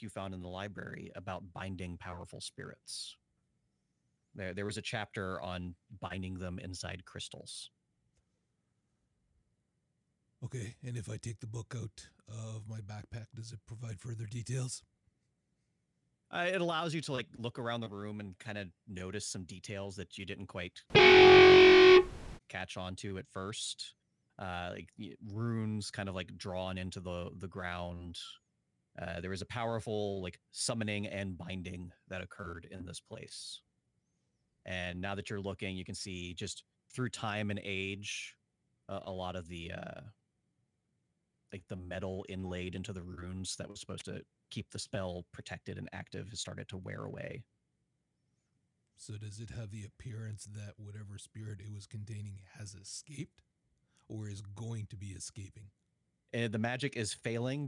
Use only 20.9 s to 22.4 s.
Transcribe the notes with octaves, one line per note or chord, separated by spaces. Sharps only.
F#4 G#4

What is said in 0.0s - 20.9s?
you found in the library about binding powerful spirits. There, there was a chapter on binding them inside crystals. Okay, and if I take the book out of my backpack, does it provide further details? Uh, it allows you to like look around the room and kind of notice some details that you didn't quite